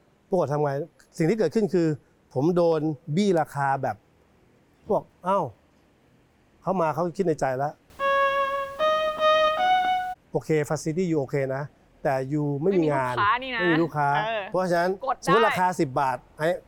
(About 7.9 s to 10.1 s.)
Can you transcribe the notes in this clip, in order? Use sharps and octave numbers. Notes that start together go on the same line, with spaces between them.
C#5
D#5
D#5
F#5